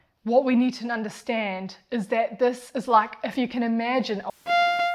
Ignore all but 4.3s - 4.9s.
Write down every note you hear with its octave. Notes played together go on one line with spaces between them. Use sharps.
F5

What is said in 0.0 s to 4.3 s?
what we need to understand is that this is like if you can imagine a